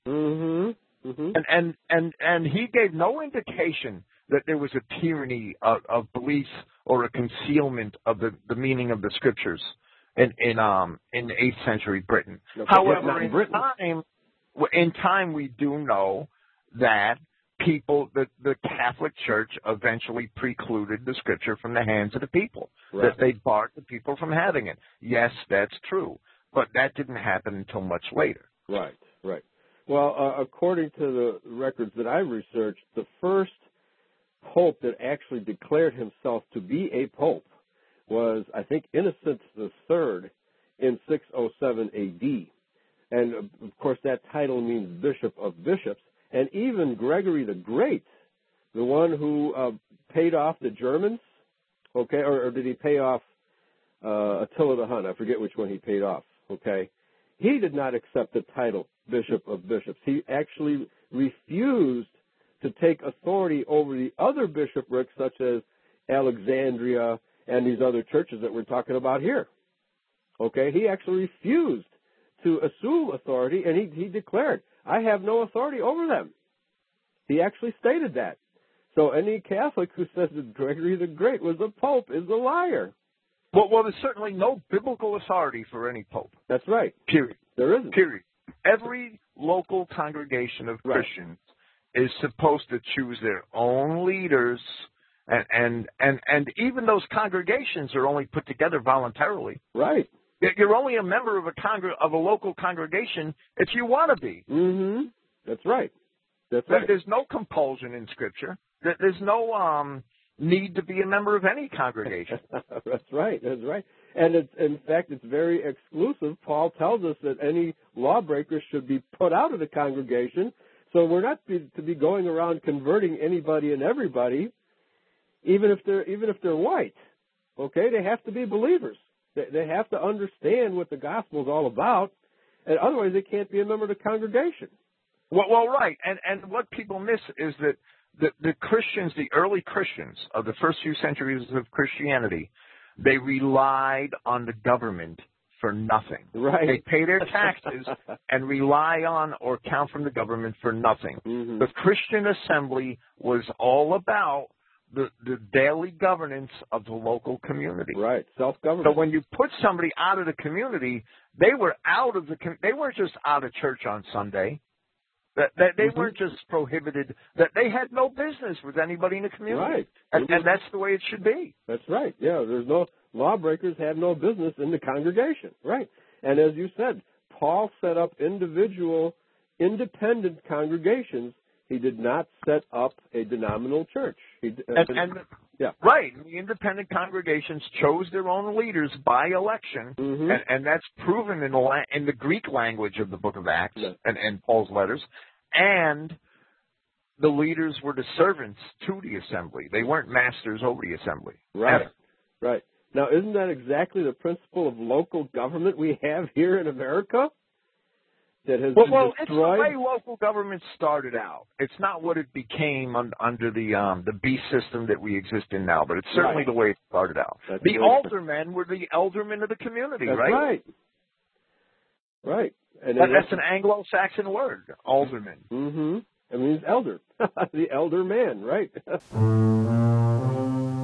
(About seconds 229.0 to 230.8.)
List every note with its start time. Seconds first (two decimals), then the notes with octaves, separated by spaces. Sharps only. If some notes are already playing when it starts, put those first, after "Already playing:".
229.13 A2
229.67 A#2
230.20 C3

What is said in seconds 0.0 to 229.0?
Mhm. Mhm. And and and and he gave no indication that there was a tyranny of, of beliefs or a concealment of the, the meaning of the scriptures in in um in eighth century Britain. Okay, However, in in Britain. time in time we do know that people the the Catholic Church eventually precluded the scripture from the hands of the people. Right. That they barred the people from having it. Yes, that's true. But that didn't happen until much later. Right, right. Well, uh, according to the records that I researched, the first pope that actually declared himself to be a pope was, I think, Innocent the Third in 607 A.D. And of course, that title means Bishop of Bishops. And even Gregory the Great, the one who uh, paid off the Germans, okay, or, or did he pay off uh, Attila the Hun? I forget which one he paid off. Okay, he did not accept the title Bishop of Bishops. He actually refused to take authority over the other bishoprics, such as Alexandria and these other churches that we're talking about here. Okay, he actually refused to assume authority, and he, he declared, "I have no authority over them." He actually stated that. So any Catholic who says that Gregory the Great was a pope is a liar. Well, well, there's certainly no biblical authority for any pope. That's right. Period. There isn't. Period. Every local congregation of Right. Christians is supposed to choose their own leaders, and and and and even those congregations are only put together voluntarily. Right. You're only a member of a congr- of a local congregation if you want to be. Mm-hmm. That's right. That's right. There's no compulsion in Scripture. There- There's no um need to be a member of any congregation. That's right. That's right. And it's, in fact, it's very exclusive. Paul tells us that any lawbreakers should be put out of the congregation. So we're not be, to be going around converting anybody and everybody, even if they're even if they're white. Okay, they have to be believers. They, they have to understand what the gospel is all about, and otherwise they can't be a member of the congregation. Well, well, right, and and what people miss is that the the Christians, the early Christians of the first few centuries of Christianity, they relied on the government for nothing. Right. They pay their taxes and rely on or count from the government for nothing. Mhm. The Christian assembly was all about the, the daily governance of the local community. Right. Self government. So when you put somebody out of the community, they were out of the they weren't just out of church on Sunday. That, that they Mhm. weren't just prohibited. That they had no business with anybody in the community. Right. And, was- and that's the way it should be. That's right. Yeah, there's no lawbreakers had no business in the congregation. Right. And as you said, Paul set up individual, independent congregations. He did not set up a denominational church. He, d- And, and yeah. right, the independent congregations chose their own leaders by election, Mhm. and, and that's proven in the la- in the Greek language of the Book of Acts Yeah. and, and Paul's letters. And the leaders were the servants to the assembly; they weren't masters over the assembly. Right. Ever. Right. Now, isn't that exactly the principle of local government we have here in America? That has Well, been well, it's the way local government started out. It's not what it became un, under the um, the beast system that we exist in now, but it's certainly Right. the way it started out. That's the it- aldermen were the aldermen of the community, That's right? right. Right. And That, that's an Anglo-Saxon word, alderman. Mm-hmm. It means elder. the elder man, right?